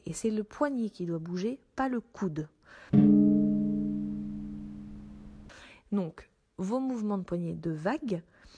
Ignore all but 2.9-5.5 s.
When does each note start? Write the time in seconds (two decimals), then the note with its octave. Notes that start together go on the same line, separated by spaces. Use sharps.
2.93 D3 G#3